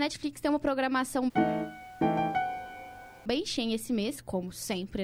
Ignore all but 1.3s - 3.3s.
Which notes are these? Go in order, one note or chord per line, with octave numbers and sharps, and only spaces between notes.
E3 A3 D#4 F#5
E3 A3 D#4 G5
G5
F#5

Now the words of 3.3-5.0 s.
bem cheia esse mês, como sempre,